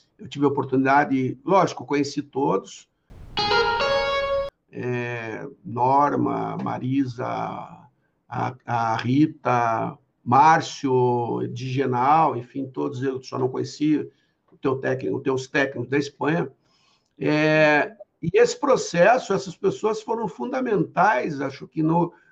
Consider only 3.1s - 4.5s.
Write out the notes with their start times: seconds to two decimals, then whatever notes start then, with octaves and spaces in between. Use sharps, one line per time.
3.39 G#4
3.51 A#4
3.81 C#5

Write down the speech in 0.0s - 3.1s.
eu tive a oportunidade, lógico, conheci todos,